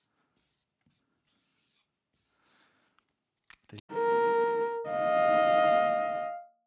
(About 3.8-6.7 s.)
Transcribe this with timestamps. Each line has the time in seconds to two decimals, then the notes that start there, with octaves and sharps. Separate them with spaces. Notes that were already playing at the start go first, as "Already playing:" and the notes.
3.94 A#4
4.90 D#5 F5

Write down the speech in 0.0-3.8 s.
der